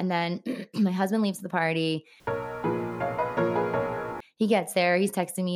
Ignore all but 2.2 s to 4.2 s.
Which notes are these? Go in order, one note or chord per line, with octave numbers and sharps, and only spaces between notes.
B1 A#4 C#5
A#2 F3 G#4 B4
B1 C#5 F5
B4 D#5
A#2 F3 A#4 C#5
G#4 B4
B1 A#4 C#5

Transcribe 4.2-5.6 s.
He gets there. He's texting me.